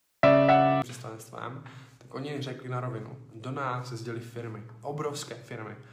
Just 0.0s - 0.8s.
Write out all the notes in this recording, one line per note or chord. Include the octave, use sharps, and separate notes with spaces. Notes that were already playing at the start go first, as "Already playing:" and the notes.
C#3 D5 E5
E5 F#5